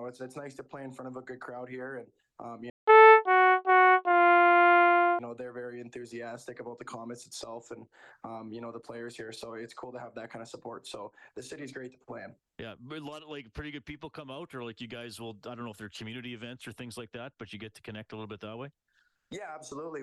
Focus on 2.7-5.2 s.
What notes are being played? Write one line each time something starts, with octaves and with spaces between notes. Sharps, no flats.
A4
F#4
F#4
F4